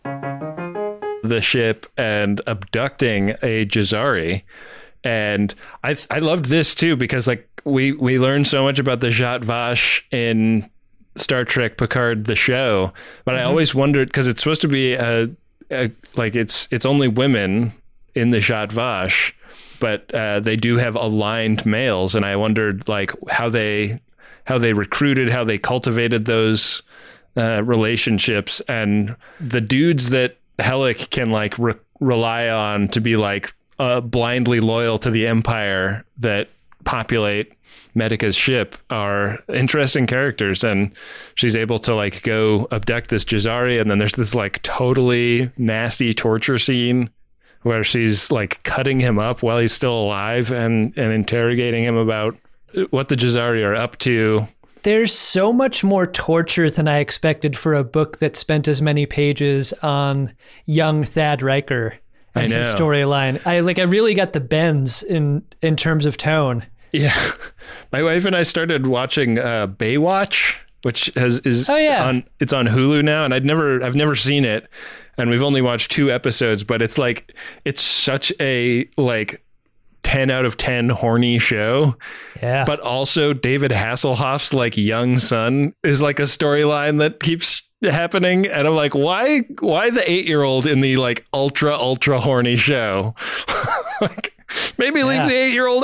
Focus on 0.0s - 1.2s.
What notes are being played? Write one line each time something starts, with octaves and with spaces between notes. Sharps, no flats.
C#3 C#4
C#3 C#4
D#3 D#4
F3 F4
G#3 G#4
G#4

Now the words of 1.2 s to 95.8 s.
the ship and abducting a Jazari. And I I loved this too because like we we learned so much about the Zhat Vash in Star Trek Picard the show, but I always wondered because it's supposed to be a, a like it's it's only women in the Zhat Vash, but uh, they do have aligned males, and I wondered like how they how they recruited, how they cultivated those uh, relationships, and the dudes that Helic can like re- rely on to be like uh, blindly loyal to the Empire that populate Medica's ship are interesting characters, and she's able to like go abduct this Jazari, and then there's this like totally nasty torture scene where she's like cutting him up while he's still alive and and interrogating him about what the Jazari are up to. There's so much more torture than I expected for a book that spent as many pages on young Thad Riker I know. storyline. I like I really got the bends in in terms of tone. Yeah, my wife and I started watching uh, Baywatch, which has is Oh, yeah. on it's on Hulu now, and I'd never I've never seen it, and we've only watched two episodes, but it's like it's such a like. 10 out of 10 horny show Yeah. but also David Hasselhoff's like young son is like a storyline that keeps happening and I'm like why why the 8-year-old in the like ultra ultra horny show like maybe leave Yeah. the 8-year-old